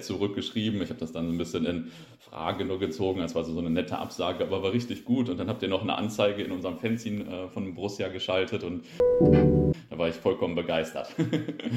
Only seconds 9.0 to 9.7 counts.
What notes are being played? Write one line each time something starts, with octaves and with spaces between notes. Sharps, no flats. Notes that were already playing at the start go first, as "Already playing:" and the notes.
Already playing: B4
D#2 D3 F#3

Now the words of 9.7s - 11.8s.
da war ich vollkommen begeistert.